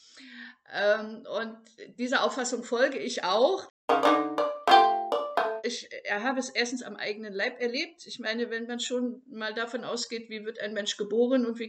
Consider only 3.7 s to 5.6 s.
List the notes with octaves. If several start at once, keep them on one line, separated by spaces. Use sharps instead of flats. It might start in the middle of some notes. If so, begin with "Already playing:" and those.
C#3 D#4
D3 D#4 D5
D5
A3 F4 G4
D5
A3